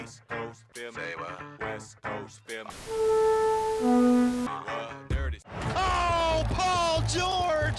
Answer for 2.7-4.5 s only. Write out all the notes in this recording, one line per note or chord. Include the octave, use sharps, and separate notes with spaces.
A4
B3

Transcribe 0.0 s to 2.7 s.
East Coast, feel me? West Coast, feel me?